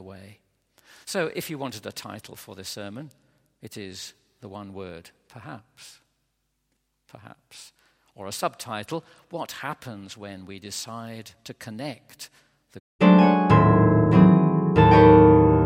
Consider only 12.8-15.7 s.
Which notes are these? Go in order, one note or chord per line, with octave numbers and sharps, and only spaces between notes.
F#3 G#3 A3 D4 C5 D5
C#5 F#5 G#5
D#1 A2 C4 E5 C6 G#6
E3 F#3 C4 G#4
D#2 A2 A5
G4 B4 C#5 D#5 G5